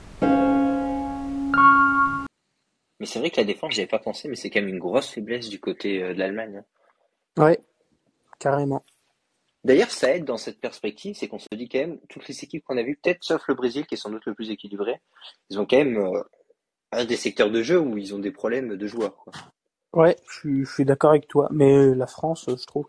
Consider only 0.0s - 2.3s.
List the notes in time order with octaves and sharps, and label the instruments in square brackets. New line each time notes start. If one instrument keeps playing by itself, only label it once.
[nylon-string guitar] C#4 C5 F5
[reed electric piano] C#6 F6